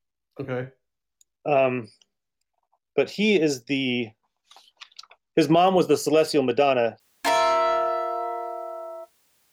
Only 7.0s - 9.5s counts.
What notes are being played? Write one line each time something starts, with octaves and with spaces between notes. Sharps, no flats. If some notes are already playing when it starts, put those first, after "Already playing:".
F4 A#4 E5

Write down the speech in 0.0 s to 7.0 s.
okay. Um, but he is the his mom was the celestial Madonna.